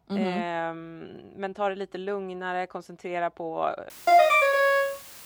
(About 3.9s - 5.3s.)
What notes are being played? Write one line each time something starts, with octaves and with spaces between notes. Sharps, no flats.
F5
D#5
D6
C#5
C#5